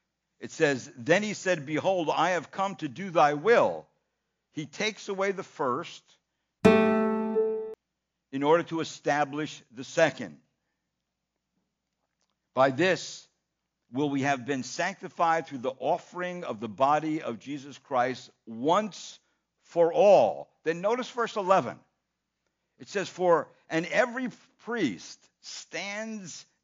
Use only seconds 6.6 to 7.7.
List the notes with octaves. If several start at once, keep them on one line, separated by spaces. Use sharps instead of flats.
A3 G4